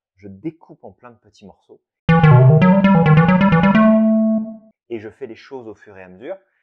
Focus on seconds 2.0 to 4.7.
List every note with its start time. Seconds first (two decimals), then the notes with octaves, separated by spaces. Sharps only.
2.09 E3
2.23 D#3
2.31 B2
2.39 C3
2.50 D#3
2.62 F#3
2.73 G3
2.84 G3
2.95 E3
3.06 D#3
3.17 E3
3.28 F#3
3.41 G3
3.52 E3
3.63 G3
3.75 A3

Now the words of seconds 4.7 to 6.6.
et je fais les choses au fur et à mesure.